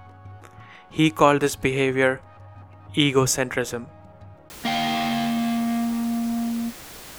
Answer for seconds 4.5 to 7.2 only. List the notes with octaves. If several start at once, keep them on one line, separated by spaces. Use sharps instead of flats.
A#3 F5 G5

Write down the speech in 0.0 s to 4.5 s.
He called this behavior egocentrism,